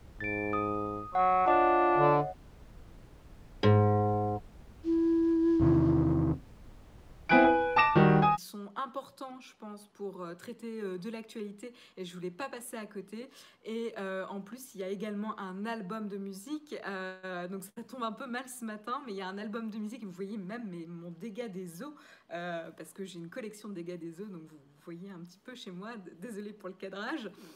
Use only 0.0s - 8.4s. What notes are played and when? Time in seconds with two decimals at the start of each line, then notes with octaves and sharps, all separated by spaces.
0.20 G#2 A6 D7
0.53 D#6
1.15 F#3 F#5
1.47 D4 F4 C#5 D#5 F#5
1.96 D3
3.63 G#2
4.85 E4
5.60 E2 C3 D#3
7.29 B3 C4 E4 G#5 F#6 D7
7.44 B4 G#5
7.76 A5 D6 A#6 E7
7.95 D#3 G3 F#4
8.22 G#5 D#6